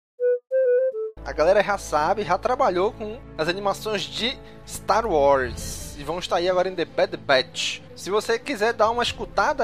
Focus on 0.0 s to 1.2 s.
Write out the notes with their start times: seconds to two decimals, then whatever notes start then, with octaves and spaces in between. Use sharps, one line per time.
0.20 B4
0.51 C5
0.65 B4
0.78 C5
0.93 A4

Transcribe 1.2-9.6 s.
A galera já sabe, já trabalhou com as animações de Star Wars. E vão estar aí agora em The Bad Batch. Se você quiser dar uma escutada